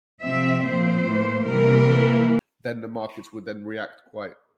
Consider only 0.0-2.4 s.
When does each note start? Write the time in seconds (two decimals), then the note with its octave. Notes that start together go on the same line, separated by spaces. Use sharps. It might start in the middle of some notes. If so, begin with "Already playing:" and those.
0.22 C3 F3 C4 E5
0.64 A#2 F3 C4 C5
1.05 A2 E3 A#3
1.45 C3 E3 G3 A#3 A#4
1.86 E3 A#3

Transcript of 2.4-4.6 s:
then the markets would then react quite